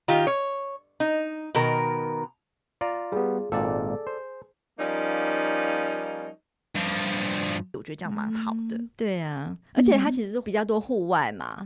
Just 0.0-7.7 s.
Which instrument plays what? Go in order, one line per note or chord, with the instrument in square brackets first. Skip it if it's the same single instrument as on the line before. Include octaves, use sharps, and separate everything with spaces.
[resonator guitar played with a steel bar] D#3 F4 G4
C#5
D#4
B2 D#3 A#4
[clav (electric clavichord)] F4 D5 A#5
[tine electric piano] G3 B3 [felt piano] G#4
[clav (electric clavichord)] G#1 A#2 [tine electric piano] A4 D5
[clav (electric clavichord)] C5
[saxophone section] F3 G3 A#3 C#4 D#4
[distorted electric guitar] G2 F3